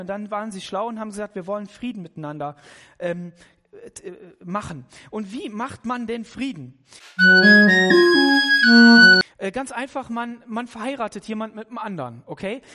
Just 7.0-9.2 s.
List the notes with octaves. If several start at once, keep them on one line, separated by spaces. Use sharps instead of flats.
F#3 F#6
G#3 G#6
F#3 A#6
F4 G#6
C#4
A#3 F#6
F#3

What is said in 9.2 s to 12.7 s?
Äh, ganz einfach, man, man verheiratet jemand mit einem anderen, okay?